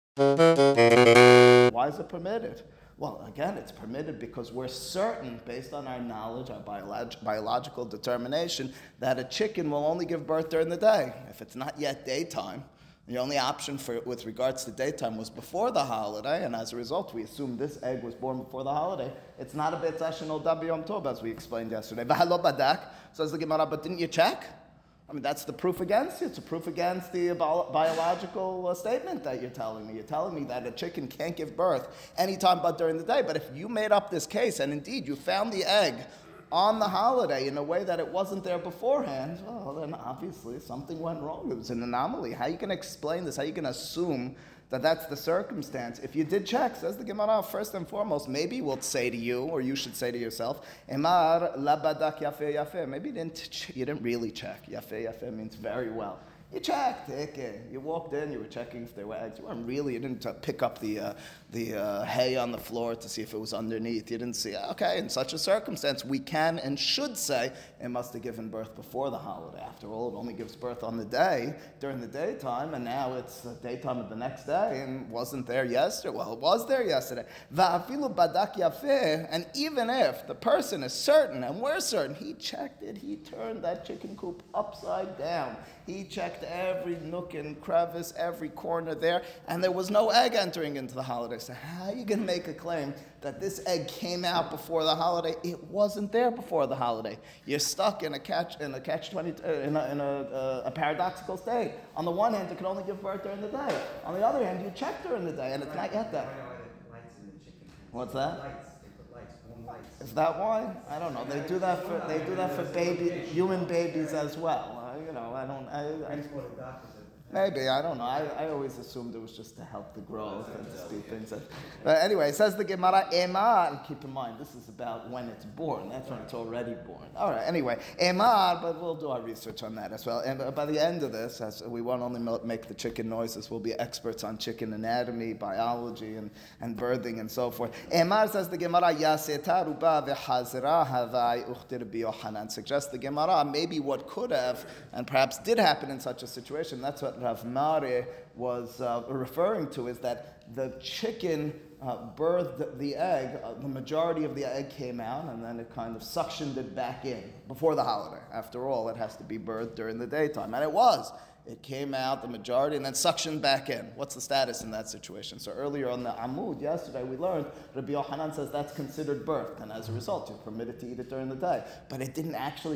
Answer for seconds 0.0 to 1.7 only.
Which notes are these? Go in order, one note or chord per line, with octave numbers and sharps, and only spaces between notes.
C#3
E3
C#3
A#2
A#2
B2
A#2
B2